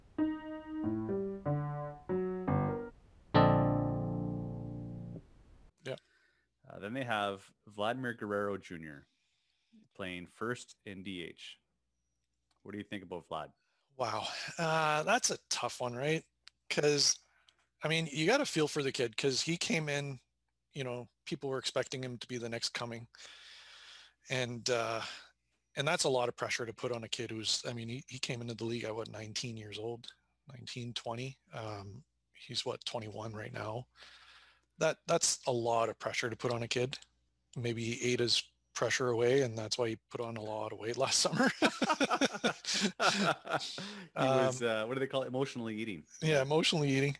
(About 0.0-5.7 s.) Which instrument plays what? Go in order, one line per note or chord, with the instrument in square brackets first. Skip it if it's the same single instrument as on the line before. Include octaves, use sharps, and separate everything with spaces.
[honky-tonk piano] D#4
A2
G3
D3
F#3
G1
A#4
[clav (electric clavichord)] A#1 D3 C4 D4 A4 D#5